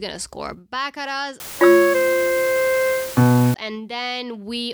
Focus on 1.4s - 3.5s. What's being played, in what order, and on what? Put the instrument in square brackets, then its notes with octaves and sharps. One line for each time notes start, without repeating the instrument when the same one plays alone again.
[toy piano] F4 E6 [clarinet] C#5
[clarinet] C5
[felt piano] B2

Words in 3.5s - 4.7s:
And then we